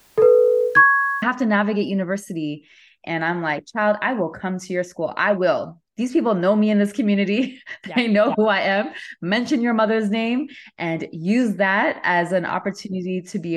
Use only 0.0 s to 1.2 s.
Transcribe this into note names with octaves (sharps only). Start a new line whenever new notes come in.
A4 B4
C#6 G#6